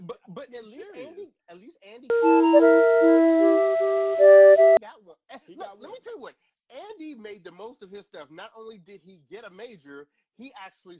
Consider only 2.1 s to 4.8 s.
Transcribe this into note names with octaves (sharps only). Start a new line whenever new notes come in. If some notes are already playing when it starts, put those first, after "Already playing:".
Already playing: A#4
E4 A5
A#5
D5
A#4 E5
E4
G4
G4
G4 D5
G4 E5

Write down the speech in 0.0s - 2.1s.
But but at least Andy at least Andy